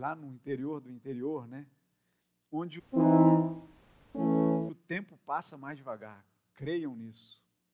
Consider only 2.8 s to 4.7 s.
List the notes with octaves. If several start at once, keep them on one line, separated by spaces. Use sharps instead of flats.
E3 C4 D#4
E3 A3 C#4